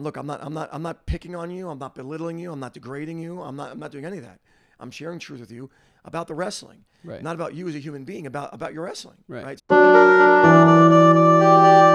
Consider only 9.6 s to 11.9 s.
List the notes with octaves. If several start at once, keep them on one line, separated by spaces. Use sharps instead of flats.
F#3 D4
A#4
D4
E3 D5
D5
D5
D5
G4
D5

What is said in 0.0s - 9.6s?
Look, I'm not, I'm not, I'm not picking on you. I'm not belittling you. I'm not degrading you. I'm not, I'm not doing any of that. I'm sharing truth with you about the wrestling, Right. not about you as a human being, about about your wrestling, Right.